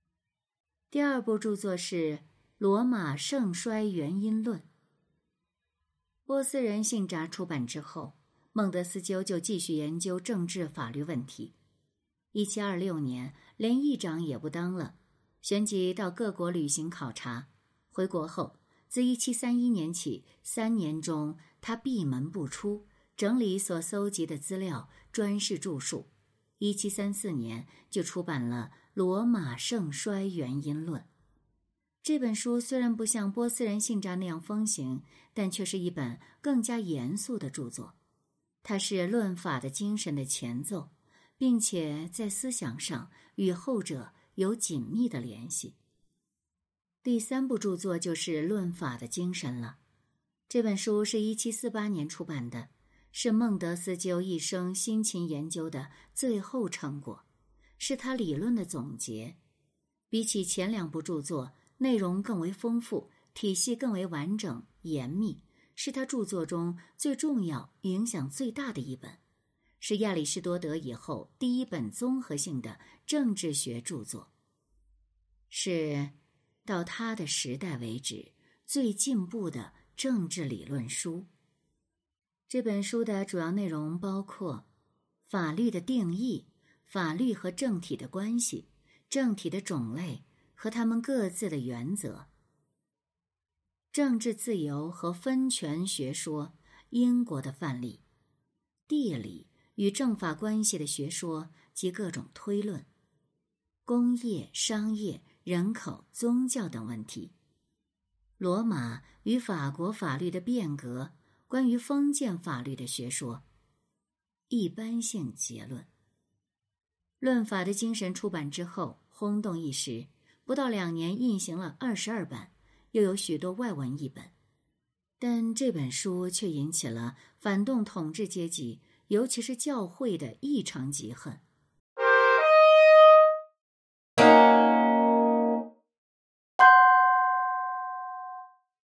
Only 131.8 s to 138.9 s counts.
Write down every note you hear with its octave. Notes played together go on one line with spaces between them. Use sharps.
G4 A#4 C5
D#5
A#3 C#4 D#4 F#4
F#5 C6 G6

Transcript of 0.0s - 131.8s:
第二部著作是《罗马盛衰原因论》。波斯人信札出版之后，孟德斯鸠就继续研究政治法律问题。一七二六年，连议长也不当了，旋即到各国旅行考察。回国后，自一七三一年起，三年中他闭门不出，整理所搜集的资料，专事著述。一七三四年就出版了《罗马盛衰原因论》。这本书虽然不像波斯人信札那样风行，但却是一本更加严肃的著作。它是论法的精神的前奏，并且在思想上与后者有紧密的联系。第三部著作就是《论法的精神》了。这本书是一七四八年出版的，是孟德斯鸠一生辛勤研究的最后成果，是他理论的总结。比起前两部著作，内容更为丰富，体系更为完整严密。是他著作中最重要、影响最大的一本，是亚里士多德以后第一本综合性的政治学著作，是到他的时代为止最进步的政治理论书。这本书的主要内容包括法律的定义、法律和政体的关系、政体的种类和他们各自的原则。政治自由和分权学说，英国的范例；地理与政法关系的学说及各种推论；工业、商业、人口、宗教等问题；罗马与法国法律的变革，关于封建法律的学说；一般性结论。论法的精神出版之后，轰动一时，不到两年印行了二十二版。又有许多外文译本，但这本书却引起了反动统治阶级，尤其是教会的异常嫉恨。